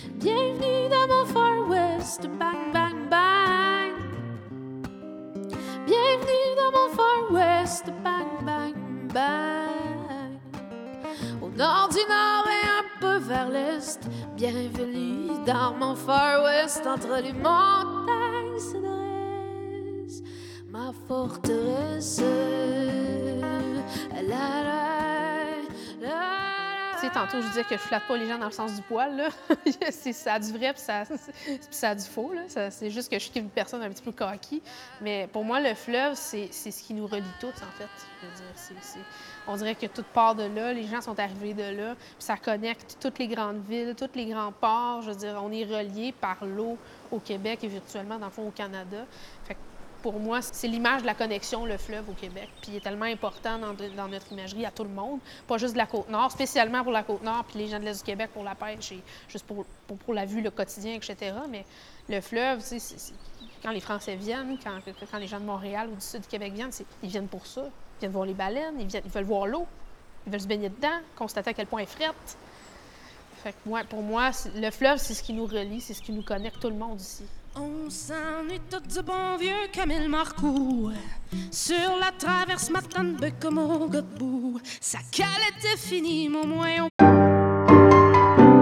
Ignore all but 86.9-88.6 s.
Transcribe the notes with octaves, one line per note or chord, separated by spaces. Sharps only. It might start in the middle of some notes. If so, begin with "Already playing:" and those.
G2 D#3 G3 G5
G2 D#3 G3 C6
C6
B5
C3 G3 B3 D4